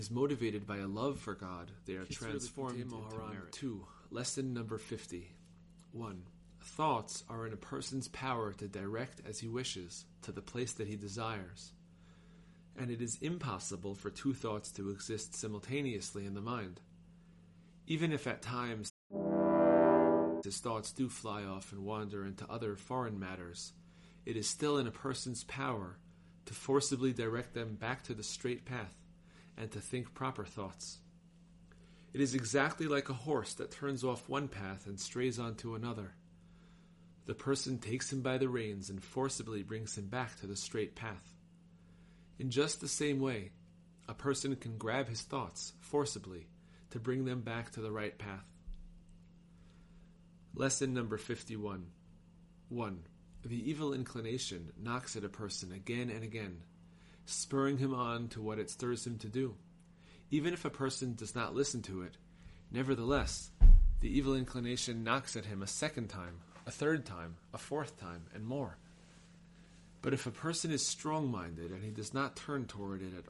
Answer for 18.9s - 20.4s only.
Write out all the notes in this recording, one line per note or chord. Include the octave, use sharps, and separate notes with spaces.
E2 G2 G3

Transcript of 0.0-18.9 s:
is motivated by a love for God, they are transformed into merit. 2. Lesson number 50. 1. Thoughts are in a person's power to direct as he wishes to the place that he desires. And it is impossible for two thoughts to exist simultaneously in the mind. Even if at times